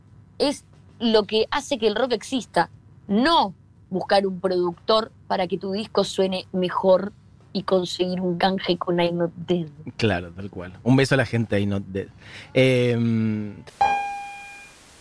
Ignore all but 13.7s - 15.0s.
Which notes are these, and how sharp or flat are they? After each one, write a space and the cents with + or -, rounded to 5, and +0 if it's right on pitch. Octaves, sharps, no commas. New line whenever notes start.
G5 +45